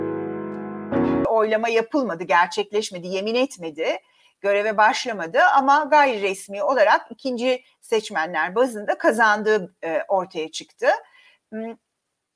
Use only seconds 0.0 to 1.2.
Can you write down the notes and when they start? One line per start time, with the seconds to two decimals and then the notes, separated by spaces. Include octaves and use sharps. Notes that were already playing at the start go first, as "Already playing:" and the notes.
Already playing: G#2 D#3 F#3 B3 E4 G#4
0.91 E1 E2 D#3 F#3 C#4 E4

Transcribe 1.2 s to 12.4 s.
oylama yapılmadı, gerçekleşmedi, yemin etmedi, göreve başlamadı ama gayri resmi olarak ikinci seçmenler bazında kazandığı e, ortaya çıktı. Hmm,